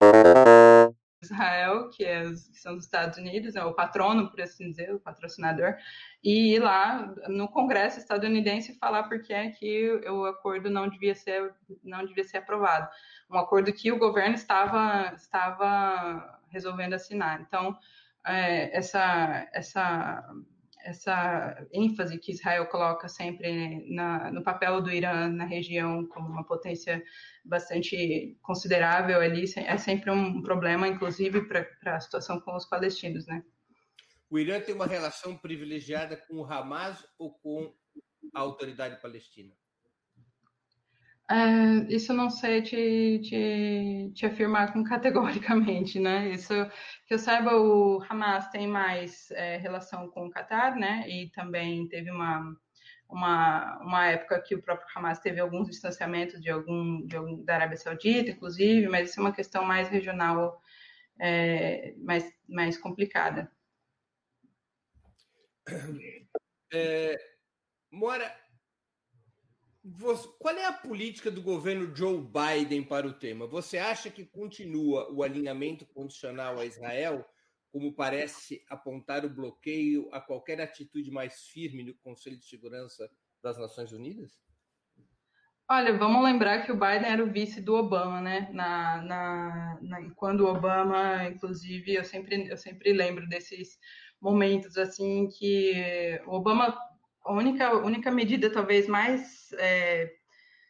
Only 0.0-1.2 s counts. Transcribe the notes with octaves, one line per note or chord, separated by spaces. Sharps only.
G#2
A2
F2
C3
A#2